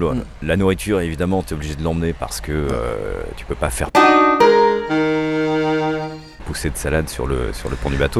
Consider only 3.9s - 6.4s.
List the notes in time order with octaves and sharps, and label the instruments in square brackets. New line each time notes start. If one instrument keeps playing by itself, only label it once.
[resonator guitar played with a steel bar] D4 D#4 F#4
[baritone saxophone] G#3 [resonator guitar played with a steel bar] A#4
[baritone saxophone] D#3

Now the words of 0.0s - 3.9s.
Mm. La nourriture, évidemment, tu es obligé de l'emmener parce que euh, tu peux pas faire